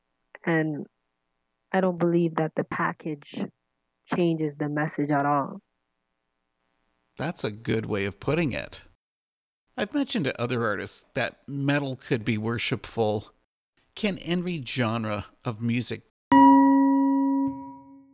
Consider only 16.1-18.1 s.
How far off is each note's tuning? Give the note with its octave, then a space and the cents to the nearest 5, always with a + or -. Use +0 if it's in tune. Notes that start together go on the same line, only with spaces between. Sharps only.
C#4 -25 B5 -45